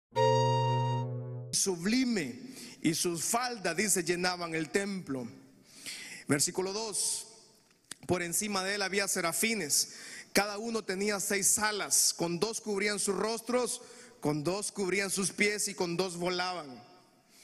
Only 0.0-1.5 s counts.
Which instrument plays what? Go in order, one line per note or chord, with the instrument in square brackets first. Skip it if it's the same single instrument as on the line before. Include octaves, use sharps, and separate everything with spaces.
[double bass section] B2 [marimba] A4 C5 [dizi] A#5